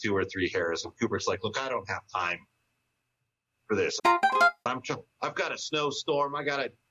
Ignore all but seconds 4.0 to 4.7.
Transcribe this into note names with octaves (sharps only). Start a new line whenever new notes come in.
F4 A#5
G5
G#4 C5
F5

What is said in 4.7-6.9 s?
I'm, tr- I've got a snowstorm. I got a,